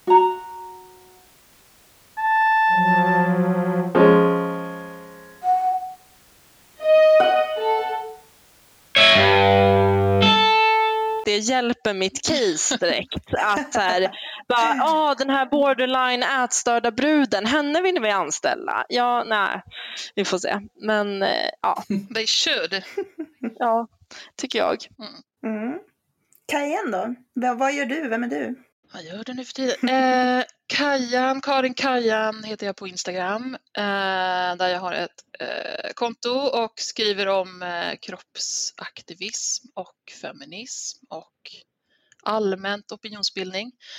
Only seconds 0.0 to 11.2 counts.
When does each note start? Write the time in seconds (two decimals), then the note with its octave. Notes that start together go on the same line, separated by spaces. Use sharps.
0.07 F#4 A#5
2.18 A5
2.70 F3 F#3
3.95 F3 G#3 C#4
5.43 F#5
6.82 D#5
7.20 F#5
7.59 A4
8.96 C#5 E5
9.15 G2
10.22 A4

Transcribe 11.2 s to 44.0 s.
det hjälper mitt case direkt. Att här, bara, ah, den här borderline ätstörda bruden, henne vill vi anställa. Ja, nej, vi får se. Men eh, ja, They should. ja, tycker jag. Mm. Kajen då? V- vad gör du? Vem är du? Vad gör du nu för tiden? Eh, Kajan, Karin Kajan heter jag på Instagram. Eh, där jag har ett eh, konto och skriver om eh, kroppsaktivism och feminism och allmänt opinionsbildning.